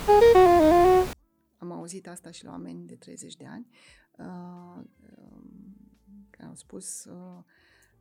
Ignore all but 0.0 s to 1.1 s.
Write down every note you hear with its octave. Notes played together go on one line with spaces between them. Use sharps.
G#4
A#4
F#4
F4
D#4
F4
F#4